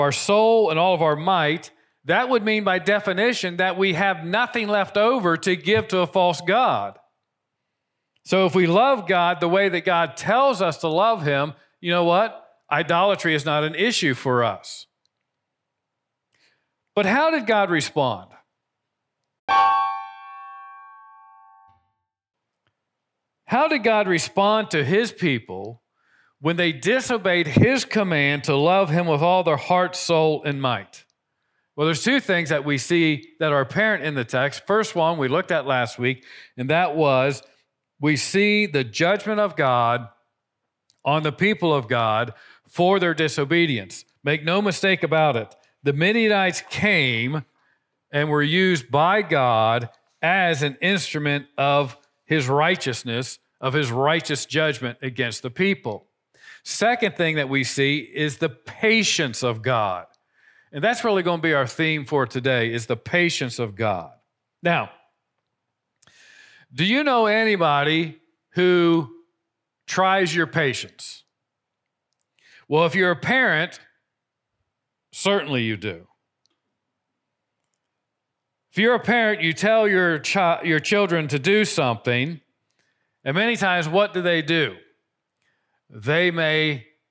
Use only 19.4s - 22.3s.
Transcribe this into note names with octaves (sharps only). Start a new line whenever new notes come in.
G5 A5 C#6